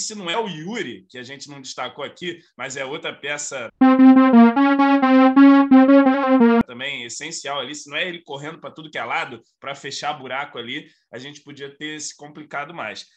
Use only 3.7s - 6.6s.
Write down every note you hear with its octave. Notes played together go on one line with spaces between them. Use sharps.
C4
C4
C4
A#3
C#4
C#4
C4
C#4
C4
C#4
C4
C#4
C4
A#3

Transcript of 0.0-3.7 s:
Se não é o Yuri, que a gente não destacou aqui, mas é outra peça